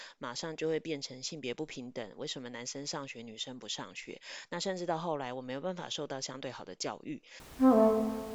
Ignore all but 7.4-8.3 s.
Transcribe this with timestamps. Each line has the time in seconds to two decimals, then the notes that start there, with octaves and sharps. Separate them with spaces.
7.59 C4
7.72 A3